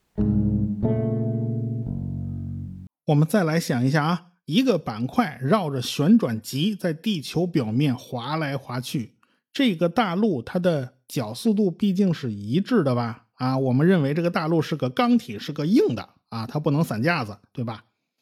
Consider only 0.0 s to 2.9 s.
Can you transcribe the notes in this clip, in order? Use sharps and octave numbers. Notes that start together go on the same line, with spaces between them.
C2 F2 G#2 G#3
A#2 C#3 A3
F#1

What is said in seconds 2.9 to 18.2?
我们再来想一下啊，一个板块绕着旋转极在地球表面滑来滑去，这个大陆它的角速度毕竟是一致的吧？啊，我们认为这个大陆是个钢体，是个硬的啊，它不能散架子，对吧？